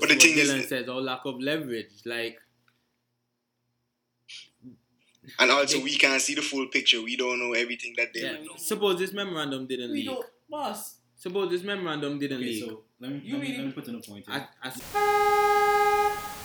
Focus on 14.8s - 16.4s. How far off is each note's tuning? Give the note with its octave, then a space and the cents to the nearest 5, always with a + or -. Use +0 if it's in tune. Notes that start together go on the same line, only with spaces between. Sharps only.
G#4 +0 G#5 -35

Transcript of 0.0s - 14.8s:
But to the what thing is Dylan says, our lack of leverage. Like And also, we can't see the full picture. We don't know everything that they yeah, know. suppose this memorandum didn't We leak. don't, boss. Suppose this memorandum didn't Okay, leak. so let me, You let, me, mean- let me put in a point here. I, before